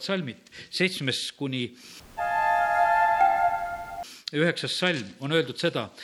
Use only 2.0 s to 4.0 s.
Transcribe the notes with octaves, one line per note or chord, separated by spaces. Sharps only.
D#5 F5 G#5 A5
G5